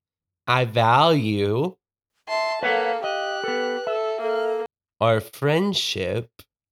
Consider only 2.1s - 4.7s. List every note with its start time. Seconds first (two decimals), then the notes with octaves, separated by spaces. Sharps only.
2.29 E5 A5 C6
2.63 A#3 A4 B4 C#5 F5 F#5
3.04 G4 D#5 F#6
3.44 B3 A4 B4
3.87 A4 E5
4.22 A#3 A4